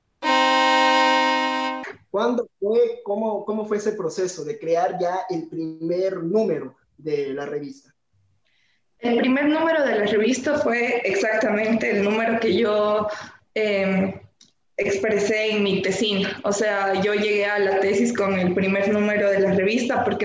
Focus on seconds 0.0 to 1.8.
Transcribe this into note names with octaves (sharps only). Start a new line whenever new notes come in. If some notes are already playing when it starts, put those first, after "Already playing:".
C4 D#4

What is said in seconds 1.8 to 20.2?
¿Cuándo fue, cómo, cómo fue ese proceso de crear ya el primer número de la revista? El primer número de la revista fue exactamente el número que yo em, expresé en mi tesina. O sea, yo llegué a la tesis con el primer número de la revista porque